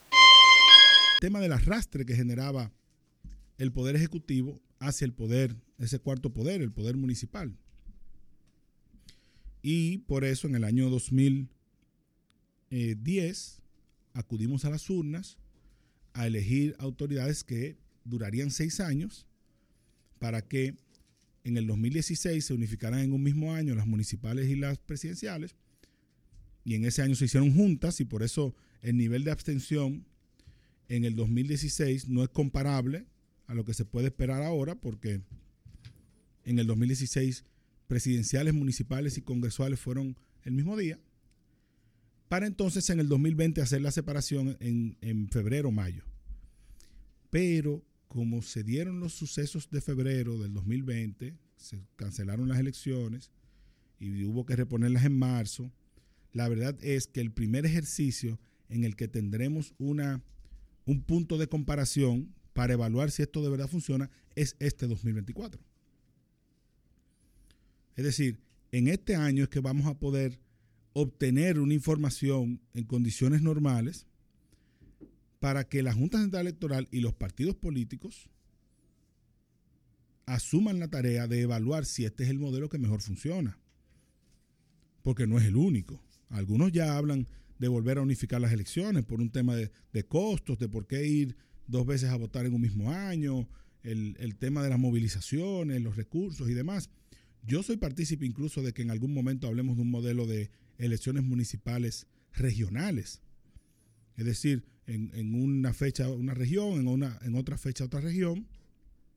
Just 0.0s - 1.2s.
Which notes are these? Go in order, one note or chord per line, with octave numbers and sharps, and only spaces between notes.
C6
G#6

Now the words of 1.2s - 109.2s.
tema del arrastre que generaba el poder ejecutivo hacia el poder, ese cuarto poder, el poder municipal. Y por eso en el año 2010 acudimos a las urnas a elegir autoridades que durarían seis años para que en el 2016 se unificaran en un mismo año las municipales y las presidenciales y en ese año se hicieron juntas y por eso el nivel de abstención en el 2016 no es comparable a lo que se puede esperar ahora porque en el 2016 presidenciales, municipales y congresuales fueron el mismo día, para entonces en el 2020 hacer la separación en, en febrero mayo. Pero como se dieron los sucesos de febrero del 2020, se cancelaron las elecciones y hubo que reponerlas en marzo, la verdad es que el primer ejercicio en el que tendremos una, un punto de comparación para evaluar si esto de verdad funciona es este 2024. Es decir, en este año es que vamos a poder obtener una información en condiciones normales para que la Junta Central Electoral y los partidos políticos asuman la tarea de evaluar si este es el modelo que mejor funciona. Porque no es el único. Algunos ya hablan de volver a unificar las elecciones por un tema de, costos, de por qué ir dos veces a votar en un mismo año, el, el tema de las movilizaciones, los recursos y demás. Yo soy partícipe incluso de que en algún momento hablemos de un modelo de elecciones municipales regionales. Es decir, en, una fecha una región, en, una, en otra fecha otra región,